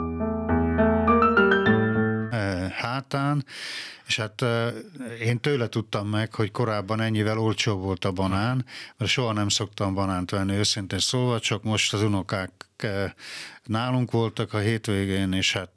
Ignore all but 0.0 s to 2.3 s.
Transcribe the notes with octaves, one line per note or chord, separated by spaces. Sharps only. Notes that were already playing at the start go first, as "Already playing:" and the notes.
Already playing: E2 D6
A3
E2
A3
A#3 D6
E6
G3 F6
G6
A2 A6
A2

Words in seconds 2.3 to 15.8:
hátán, és hát én tőle tudtam meg, hogy korábban ennyivel olcsó volt a banán, mert soha nem szoktam banánt venni, őszintén szólva, csak most az unokák nálunk voltak a hétvégén, és hát